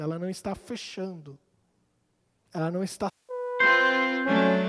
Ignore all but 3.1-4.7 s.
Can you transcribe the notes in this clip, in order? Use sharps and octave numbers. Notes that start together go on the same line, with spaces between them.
B4
C4 F4 C5
F#3 A3 C#4 D4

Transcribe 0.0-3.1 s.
ela não está fechando, ela não está